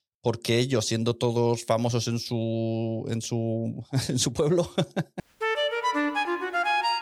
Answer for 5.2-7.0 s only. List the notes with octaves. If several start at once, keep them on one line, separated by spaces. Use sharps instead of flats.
A4
D5
A#4
B5
D4
G#5
F4
F#4
F5
G#5
A#5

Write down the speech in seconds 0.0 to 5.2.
porque ellos, siendo todos famosos en su, en su, en su pueblo,